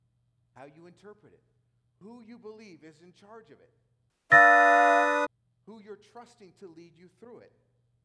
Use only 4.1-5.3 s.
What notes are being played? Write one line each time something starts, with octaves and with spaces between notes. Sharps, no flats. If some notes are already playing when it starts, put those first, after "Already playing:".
D4 B4 F5 D#6 E6 A6 A#6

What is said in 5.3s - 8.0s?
who you're trusting to lead you through it,